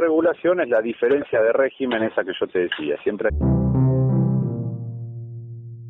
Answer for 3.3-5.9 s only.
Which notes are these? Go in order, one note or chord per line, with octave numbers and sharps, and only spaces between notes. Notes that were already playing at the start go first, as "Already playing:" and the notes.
Already playing: D2
C3 E3 G3
C3
E3 G3
A#2